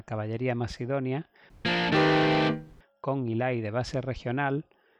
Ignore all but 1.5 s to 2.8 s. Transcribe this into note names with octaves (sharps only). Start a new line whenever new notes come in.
F3 A#3 D4
D#3 A3 C4 G4 B4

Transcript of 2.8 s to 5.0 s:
con Ilai de base regional,